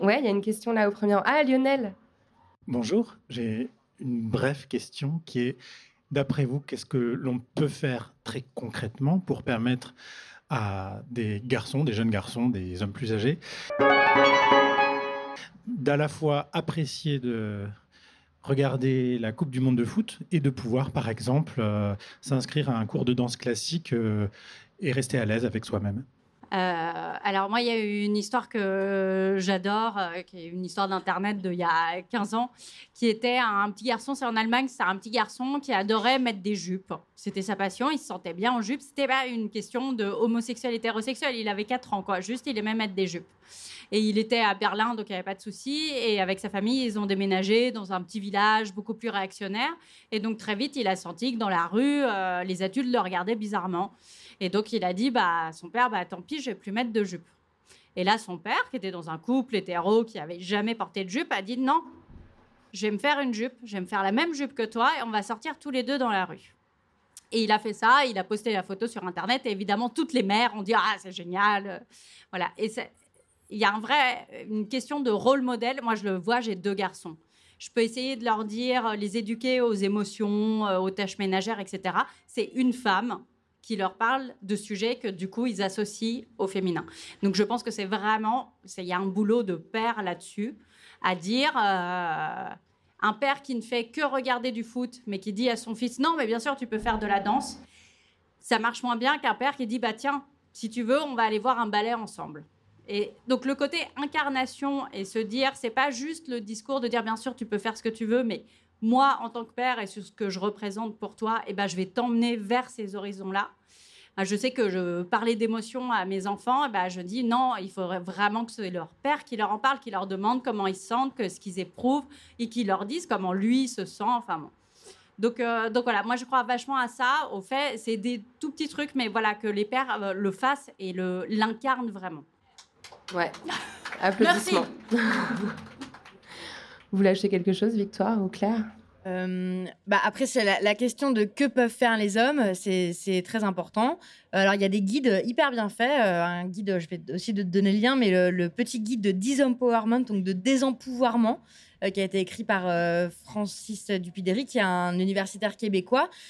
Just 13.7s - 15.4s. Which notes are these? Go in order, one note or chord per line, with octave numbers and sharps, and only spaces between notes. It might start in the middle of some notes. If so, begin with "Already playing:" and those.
Already playing: D5
C#4 G#4 C#5
F#5
G#5
A5
C#4 G#4 C#5 B5
C#6
B5
A5
C#4 G#4 C#5 B5
G#5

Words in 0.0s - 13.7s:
Ouais, il y a une question là au premier rang. Ah, Lionel Bonjour, j'ai une brève question qui est, d'après vous, qu'est-ce que l'on peut faire très concrètement pour permettre à des garçons, des jeunes garçons, des hommes plus âgés,